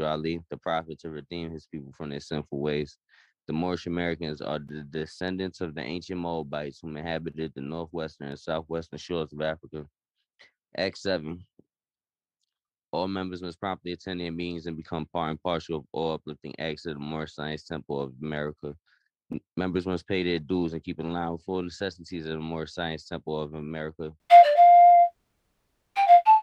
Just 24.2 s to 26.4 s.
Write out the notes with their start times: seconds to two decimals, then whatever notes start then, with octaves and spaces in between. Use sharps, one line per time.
24.30 F5
24.43 D5
24.56 F5
25.96 G5
26.07 F5
26.26 A5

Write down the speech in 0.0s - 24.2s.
Ali, the prophet, to redeem his people from their sinful ways. The Moorish Americans are the descendants of the ancient Moabites who inhabited the northwestern and southwestern shores of Africa Act 7. All members must promptly attend their meetings and become part and partial of all uplifting acts of the Moorish Science Temple of America. Members must pay their dues and keep in line with full necessities of the Moorish Science Temple of America.